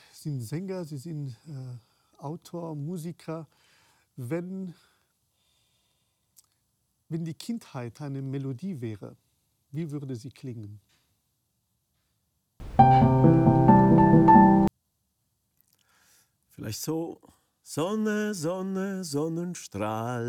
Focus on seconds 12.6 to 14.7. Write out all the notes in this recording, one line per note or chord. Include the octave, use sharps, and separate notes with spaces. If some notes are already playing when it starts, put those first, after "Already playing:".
C3 G5
C3
E3
C3
G3 A5
E3
A5
E3
A5
G3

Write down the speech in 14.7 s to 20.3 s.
Vielleicht so. Sonne, Sonne, Sonnenstrahl,